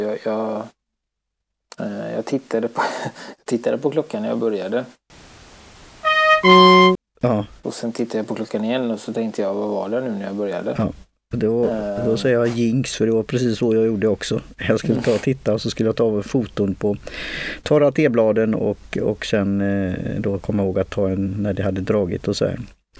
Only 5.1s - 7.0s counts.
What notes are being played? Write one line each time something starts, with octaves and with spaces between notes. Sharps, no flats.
D#5
F#3 C6